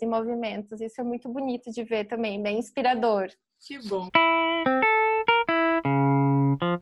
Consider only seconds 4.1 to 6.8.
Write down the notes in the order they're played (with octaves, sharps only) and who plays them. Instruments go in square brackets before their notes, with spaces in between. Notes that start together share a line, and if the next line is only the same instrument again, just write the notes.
[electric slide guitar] E4
C4
A4
A#4
E4
C#3
F3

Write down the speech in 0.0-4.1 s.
e movimentos. Isso é muito bonito de ver também, bem inspirador. Que bom,